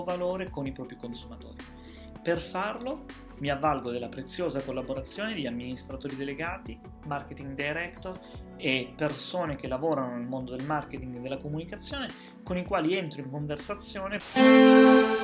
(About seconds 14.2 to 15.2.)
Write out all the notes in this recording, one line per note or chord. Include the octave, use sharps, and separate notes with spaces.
A3 C4 G5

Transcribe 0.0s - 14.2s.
valore con i propri consumatori. Per farlo mi avvalgo della preziosa collaborazione di amministratori delegati, marketing director e persone che lavorano nel mondo del marketing e della comunicazione con i quali entro in conversazione